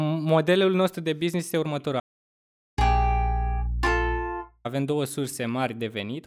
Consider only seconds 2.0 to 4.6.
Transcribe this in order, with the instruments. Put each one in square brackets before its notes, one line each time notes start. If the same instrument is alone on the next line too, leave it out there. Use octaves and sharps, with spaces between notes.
[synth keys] A#1 [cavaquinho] G4 G#4
[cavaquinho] F4 G4 A4